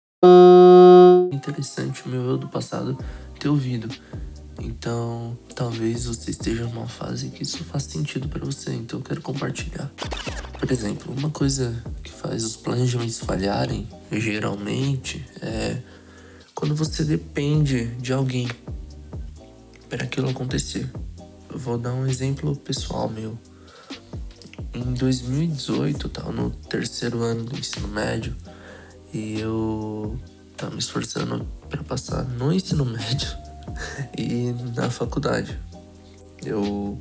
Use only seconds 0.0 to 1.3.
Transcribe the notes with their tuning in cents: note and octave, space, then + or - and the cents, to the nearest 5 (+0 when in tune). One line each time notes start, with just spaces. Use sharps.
F#3 -45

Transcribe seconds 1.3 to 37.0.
interessante o meu eu do passado ter ouvido. Então, talvez você esteja numa fase que isso faz sentido para você, então eu quero compartilhar. Por exemplo, uma coisa que faz os planejamentos falharem, geralmente, é quando você depende de alguém para aquilo acontecer. Eu vou dar um exemplo pessoal meu. Em 2018, eu tava no terceiro ano do ensino médio e eu tava me esforçando para passar no ensino médio e na faculdade. Eu,